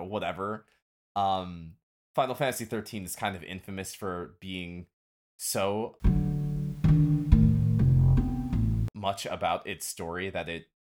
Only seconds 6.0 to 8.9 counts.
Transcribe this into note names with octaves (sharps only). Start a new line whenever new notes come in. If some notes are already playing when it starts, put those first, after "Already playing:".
D3 F#3
D3 D#3
A2 D#3
F1
B3 C4
A1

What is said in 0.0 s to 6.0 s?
whatever um final fantasy 13 is kind of infamous for being so